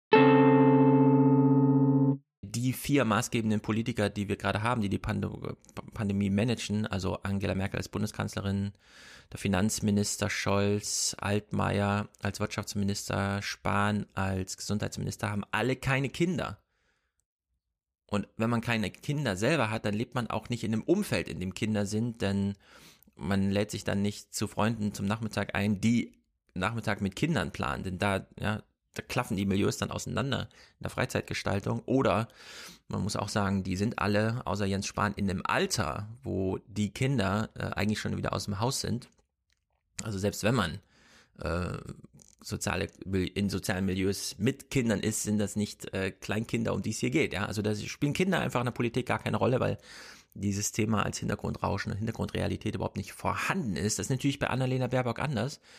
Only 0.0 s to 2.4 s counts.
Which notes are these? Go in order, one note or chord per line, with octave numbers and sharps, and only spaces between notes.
C#3 C4 A4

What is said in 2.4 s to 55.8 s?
die vier maßgebenden Politiker, die wir gerade haben, die die Pand Pandemie managen, also Angela Merkel als Bundeskanzlerin, der Finanzminister Scholz, Altmaier als Wirtschaftsminister, Spahn als Gesundheitsminister, haben alle keine Kinder. Und wenn man keine Kinder selber hat, dann lebt man auch nicht in einem Umfeld, in dem Kinder sind, denn man lädt sich dann nicht zu Freunden zum Nachmittag ein, die Nachmittag mit Kindern planen, denn da, ja, da klaffen die Milieus dann auseinander in der Freizeitgestaltung. Oder man muss auch sagen, die sind alle, außer Jens Spahn, in einem Alter, wo die Kinder äh, eigentlich schon wieder aus dem Haus sind. Also selbst wenn man äh, soziale in sozialen Milieus mit Kindern ist, sind das nicht äh, Kleinkinder, um die es hier geht. Ja, also da spielen Kinder einfach in der Politik gar keine Rolle, weil dieses Thema als Hintergrundrauschen und Hintergrundrealität überhaupt nicht vorhanden ist. Das ist natürlich bei Annalena Baerbock anders,